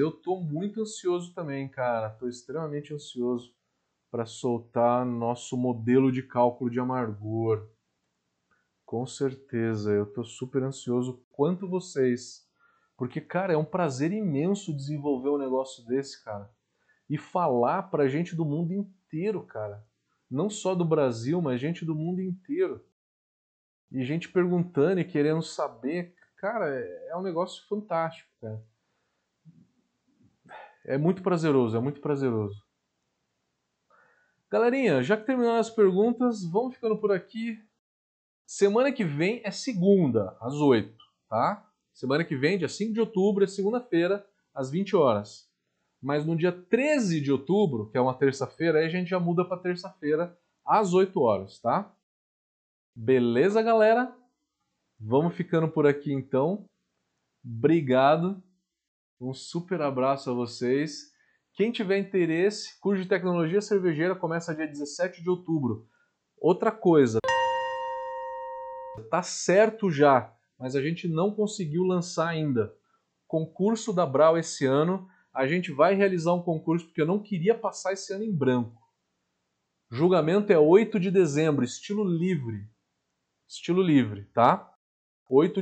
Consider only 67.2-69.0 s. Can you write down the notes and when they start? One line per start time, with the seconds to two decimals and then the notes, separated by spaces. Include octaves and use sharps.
67.24 C5 A#5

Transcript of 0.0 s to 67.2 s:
Eu tô muito ansioso também, cara. Tô extremamente ansioso para soltar nosso modelo de cálculo de amargor. Com certeza, eu tô super ansioso quanto vocês. Porque, cara, é um prazer imenso desenvolver um negócio desse, cara. E falar pra gente do mundo inteiro, cara. Não só do Brasil, mas gente do mundo inteiro. E gente perguntando e querendo saber, Cara, é um negócio fantástico, cara. É muito prazeroso, é muito prazeroso. Galerinha, já que terminaram as perguntas, vamos ficando por aqui. Semana que vem é segunda, às 8, tá? Semana que vem, dia 5 de outubro, é segunda-feira, às 20 horas. Mas no dia 13 de outubro, que é uma terça-feira, aí a gente já muda para terça-feira, às 8 horas, tá? Beleza, galera? Vamos ficando por aqui então. Obrigado. Um super abraço a vocês. Quem tiver interesse, curso de tecnologia cervejeira começa dia 17 de outubro. Outra coisa,